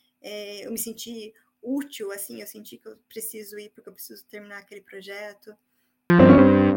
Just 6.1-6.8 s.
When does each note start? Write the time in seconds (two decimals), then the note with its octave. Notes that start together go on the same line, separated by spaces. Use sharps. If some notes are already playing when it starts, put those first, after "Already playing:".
Already playing: F3
6.19 G2 C4
6.29 C#4
6.37 G2 C4